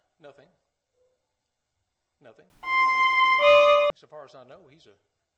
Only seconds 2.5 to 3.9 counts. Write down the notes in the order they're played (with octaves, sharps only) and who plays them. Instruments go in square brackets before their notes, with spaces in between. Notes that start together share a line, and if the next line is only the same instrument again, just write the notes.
[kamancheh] C6
D5 D#6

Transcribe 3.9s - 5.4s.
So far as I know, he's a